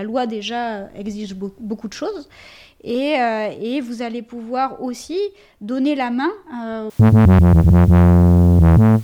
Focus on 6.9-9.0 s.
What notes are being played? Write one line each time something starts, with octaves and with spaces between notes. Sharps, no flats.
A2
A2
F#2
F2
E2
E2
F2
F2
E2
A2